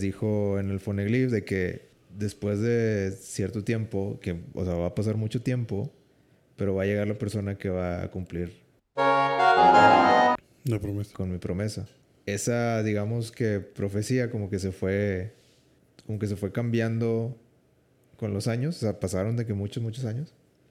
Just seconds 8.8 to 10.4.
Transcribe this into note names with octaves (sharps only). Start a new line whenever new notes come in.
C#3 A#4 C#5
F#4 A#4 F5
F2 F#3 G#4
A2 C4 D#4 G#5 C6 F6
G2 F3 C4
B3 D#5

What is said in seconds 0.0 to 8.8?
dijo en el Phoneglyph de que después de cierto tiempo, que, o sea, va a pasar mucho tiempo, pero va a llegar la persona que va a cumplir